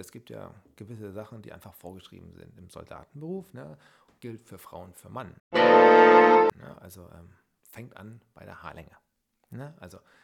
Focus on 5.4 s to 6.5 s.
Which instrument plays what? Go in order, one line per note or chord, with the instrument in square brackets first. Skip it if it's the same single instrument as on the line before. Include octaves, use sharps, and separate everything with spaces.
[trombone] F3 [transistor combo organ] A3 A#3 D#4 [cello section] A4 [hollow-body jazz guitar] B4 D5 D#5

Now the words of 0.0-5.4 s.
es gibt ja gewisse Sachen, die einfach vorgeschrieben sind im Soldatenberuf, ne, gilt für Frau und für Mann.